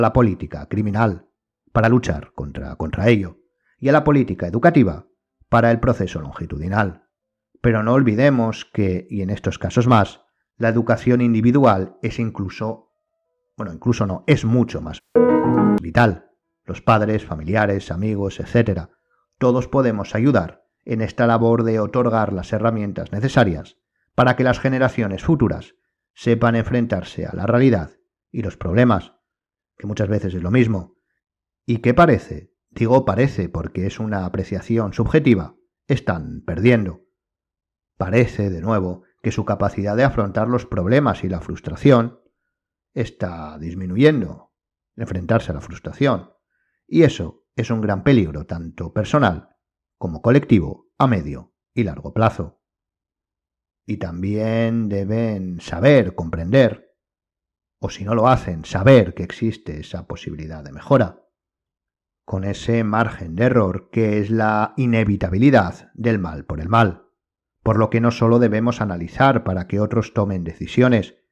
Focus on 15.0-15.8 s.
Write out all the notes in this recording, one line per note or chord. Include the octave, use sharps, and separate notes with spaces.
B3
D#4
B2
G#3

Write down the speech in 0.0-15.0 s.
la política criminal para luchar contra, contra ello, y a la política educativa para el proceso longitudinal. Pero no olvidemos que, y en estos casos más, la educación individual es incluso, bueno, incluso no, es mucho más